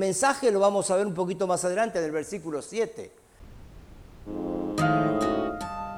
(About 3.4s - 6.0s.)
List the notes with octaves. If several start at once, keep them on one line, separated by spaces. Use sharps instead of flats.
F2 G#2
A2 D#3 F3 E4 D#5 F5
D2 C#4 F#4
G2 A5